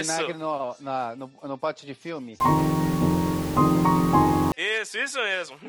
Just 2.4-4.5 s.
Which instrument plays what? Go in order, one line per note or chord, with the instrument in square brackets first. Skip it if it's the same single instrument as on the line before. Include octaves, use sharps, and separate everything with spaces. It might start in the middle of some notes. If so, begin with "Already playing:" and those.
[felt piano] C6
F1 F2 D#3 A#5 C#6
F1 F2 D#3
F1 F2 D#3 C6 D#6
A#5 C#6
F1 F2 D#3 G#5 C6